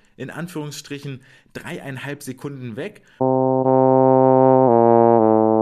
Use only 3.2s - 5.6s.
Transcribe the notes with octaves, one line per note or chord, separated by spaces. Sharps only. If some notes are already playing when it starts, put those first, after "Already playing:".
Already playing: C3
C3
A#2
A2